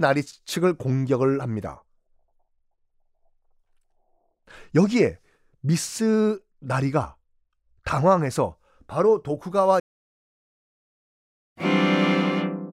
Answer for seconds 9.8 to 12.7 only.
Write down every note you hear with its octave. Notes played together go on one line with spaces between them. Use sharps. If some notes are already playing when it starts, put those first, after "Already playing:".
E3 F#3 G3 C4 D4 F4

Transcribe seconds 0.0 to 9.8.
나리 측을 공격을 합니다. 여기에 미스 나리가 당황해서 바로 도쿠가와